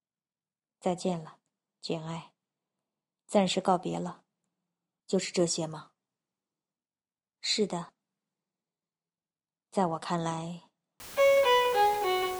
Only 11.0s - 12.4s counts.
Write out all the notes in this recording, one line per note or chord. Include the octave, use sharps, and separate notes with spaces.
C#5
B4
G#4
F#4